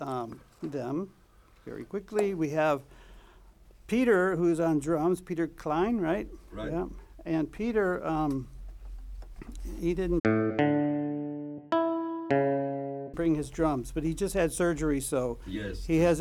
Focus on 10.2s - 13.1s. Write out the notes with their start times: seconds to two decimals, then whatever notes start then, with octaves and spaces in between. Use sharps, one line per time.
10.25 A2
10.59 D3
11.72 E4
12.31 C#3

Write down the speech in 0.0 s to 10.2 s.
um, them very quickly. We have Peter, who's on drums. Peter Klein, right? Right. Yeah. And Peter, um, he didn't